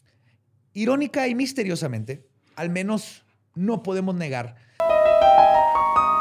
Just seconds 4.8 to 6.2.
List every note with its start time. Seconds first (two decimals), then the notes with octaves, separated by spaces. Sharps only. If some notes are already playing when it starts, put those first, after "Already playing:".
Already playing: E5 B5
4.89 D#5
5.05 E5
5.22 G5
5.38 G#5
5.54 A#5
5.75 C#6
5.96 D#6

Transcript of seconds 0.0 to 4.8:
Irónica y misteriosamente, al menos no podemos negar